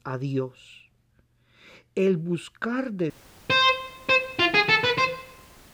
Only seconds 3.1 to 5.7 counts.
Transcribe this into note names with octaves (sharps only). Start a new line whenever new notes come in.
C5
C5
F4
G#4
A4
B4
C5